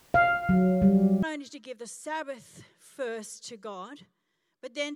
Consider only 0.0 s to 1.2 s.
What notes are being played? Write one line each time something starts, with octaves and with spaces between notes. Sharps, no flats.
F5
F#3
G3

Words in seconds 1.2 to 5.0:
only to give the Sabbath first to God, but then